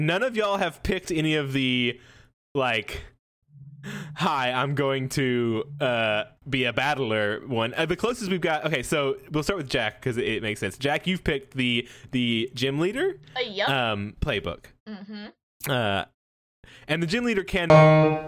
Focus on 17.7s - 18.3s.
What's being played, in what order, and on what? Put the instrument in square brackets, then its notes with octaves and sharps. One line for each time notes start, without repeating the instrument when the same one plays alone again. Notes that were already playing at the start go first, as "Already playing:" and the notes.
Already playing: [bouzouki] D#3 D#4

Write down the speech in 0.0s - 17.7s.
none of y'all have picked any of the like. Hi, I'm going to uh, be a battler. One, uh, the closest we've got. Okay, so we'll start with Jack because it, it makes sense. Jack, you've picked the the gym leader Uh, yup. um, playbook. hmm Uh, and the gym leader can